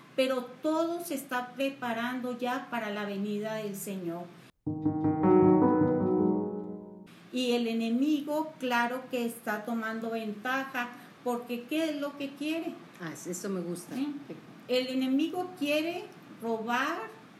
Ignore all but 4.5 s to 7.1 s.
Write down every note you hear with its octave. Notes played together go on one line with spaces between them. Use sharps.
D#3
D#3
D#3
F#3
D#3
B3
D#3
F#3
G#3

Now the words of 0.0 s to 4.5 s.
pero todo se está preparando ya para la venida del Señor.